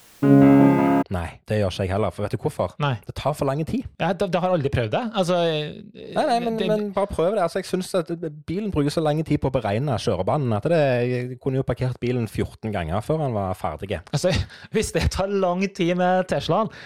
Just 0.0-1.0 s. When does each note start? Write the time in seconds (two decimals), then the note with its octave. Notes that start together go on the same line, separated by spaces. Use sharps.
0.22 C#3 G#3
0.41 C#2
0.59 F3
0.78 C#3